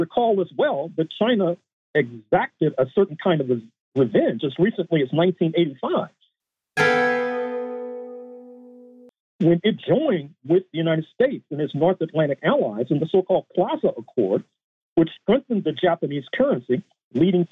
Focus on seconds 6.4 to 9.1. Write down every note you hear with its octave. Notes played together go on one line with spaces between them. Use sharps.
B3 A4 F5 G5 G#5